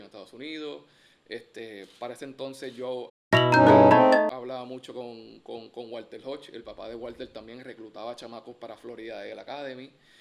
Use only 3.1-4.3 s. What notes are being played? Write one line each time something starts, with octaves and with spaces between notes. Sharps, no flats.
B2 E4 A#6 F7 F#7
G2 C#4 D#4 A#5 G6
E4 G#4 A4 C#5
A3 C4 D#4 B5 G#6
D#5 A6